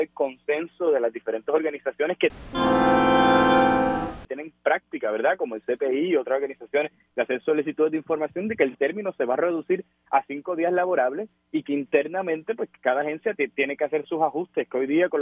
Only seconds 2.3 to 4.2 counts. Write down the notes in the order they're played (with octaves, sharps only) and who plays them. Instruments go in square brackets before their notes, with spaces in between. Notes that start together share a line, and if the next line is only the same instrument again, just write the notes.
[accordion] G#2 E3 B3 [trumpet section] A3 G5 [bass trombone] C4 [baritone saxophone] F4